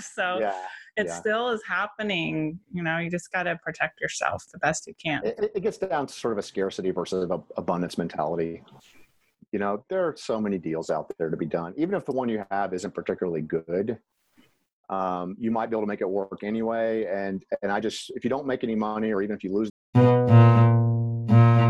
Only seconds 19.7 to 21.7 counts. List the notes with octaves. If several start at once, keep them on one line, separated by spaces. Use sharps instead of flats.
B2
A#2
A#2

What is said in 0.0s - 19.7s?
So yeah, it yeah. still is happening. You know, you just got to protect yourself the best you can. It, it, gets down to sort of a scarcity versus abundance mentality. You know, there are so many deals out there to be done. Even if the one you have isn't particularly good, um, you might be able to make it work anyway. And and I just if you don't make any money or even if you lose